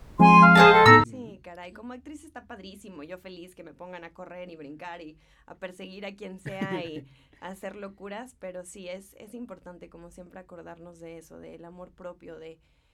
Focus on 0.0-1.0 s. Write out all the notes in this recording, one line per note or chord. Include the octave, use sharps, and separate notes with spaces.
F3 G#3 C4 G#5 C6
F5
G#4 C5 D#5 A5
A4 G5
A2 B3 D#4 A#5 E6